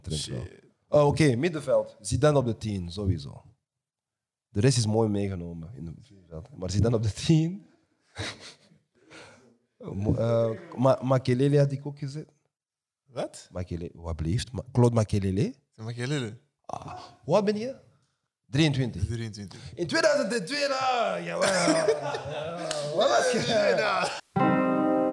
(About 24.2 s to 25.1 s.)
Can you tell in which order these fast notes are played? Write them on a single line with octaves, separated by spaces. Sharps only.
G3 C4 D#4